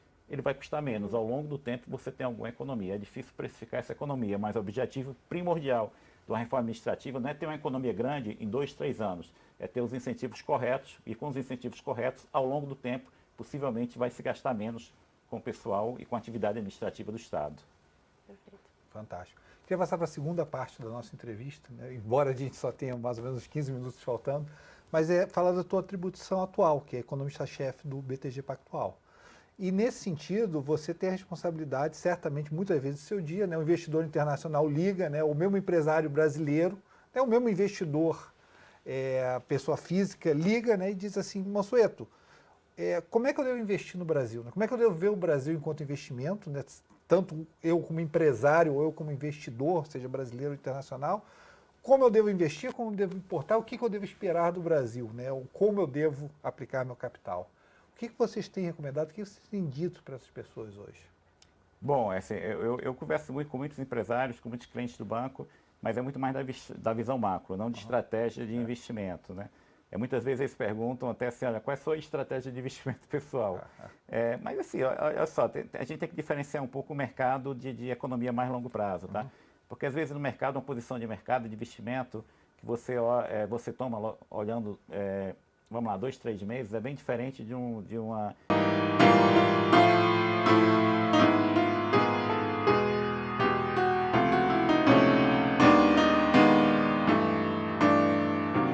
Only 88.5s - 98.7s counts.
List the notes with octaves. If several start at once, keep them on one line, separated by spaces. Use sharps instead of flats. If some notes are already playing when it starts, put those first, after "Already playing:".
Already playing: G#2 E3 G3 A#3 D#4
G#2 E3 G3 A#3 F4
F4
A2 F3 A3 F4
A2 F3 A3 E4
D#4
G#2 D#3 G#3 B3 E4
F4
G#2 D#3 G#3 B3 G#4
A4
E2 B2 G#3 G#4
E2 B2 G#3 G4
F#4
C#2 C3 F3 A3 F4
F#4
E4
D#4
C#2 C3 F3 A3 C#4
D#2 D#3 G#3 B3 D4
D#4
D#2 D#3 G#3 B3
G2 E3 A3
G2 E3 A3 D4
C3 D#3 F#3 A#3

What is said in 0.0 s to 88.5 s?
ele vai custar menos. Ao longo do tempo você tem alguma economia. É difícil precificar essa economia, mas o objetivo primordial de uma reforma administrativa não é ter uma economia grande em dois, três anos, é ter os incentivos corretos e com os incentivos corretos, ao longo do tempo, possivelmente vai se gastar menos com o pessoal e com a atividade administrativa do Estado. Perfeito. Fantástico. Queria passar para a segunda parte da nossa entrevista, né? embora a gente só tenha mais ou menos 15 minutos faltando, mas é falar da tua atribuição atual, que é economista-chefe do BTG Pactual. E nesse sentido, você tem a responsabilidade, certamente, muitas vezes do seu dia, né? o investidor internacional liga, né? o mesmo empresário brasileiro, né? o mesmo investidor, é, pessoa física, liga né? e diz assim, Mansueto, é, como é que eu devo investir no Brasil? Né? Como é que eu devo ver o Brasil enquanto investimento, né? Tanto eu como empresário ou eu como investidor, seja brasileiro ou internacional, como eu devo investir, como eu devo importar, o que, que eu devo esperar do Brasil, né? como eu devo aplicar meu capital. O que, que vocês têm recomendado, o que vocês têm dito para essas pessoas hoje? Bom, é assim, eu, eu, converso muito com muitos empresários, com muitos clientes do banco, mas é muito mais da, da visão macro, não de estratégia de é. investimento. Né? É, muitas vezes eles perguntam até assim, olha, qual é a sua estratégia de investimento pessoal? É, mas assim, olha só, tem, a gente tem que diferenciar um pouco o mercado de, de economia mais longo prazo, tá? Uhum. Porque às vezes no mercado, uma posição de mercado de investimento que você, é, você toma olhando, é, vamos lá, dois, três meses, é bem diferente de, um, de uma